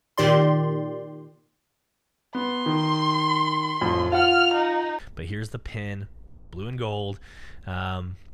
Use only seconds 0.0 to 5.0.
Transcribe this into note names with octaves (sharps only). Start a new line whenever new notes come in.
A#2 D#3 G4 D5 C6
B3 C6
D#3
A1 F2
F4 F#5 F6
D#4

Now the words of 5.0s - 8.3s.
But here's the pin, blue and gold. Um,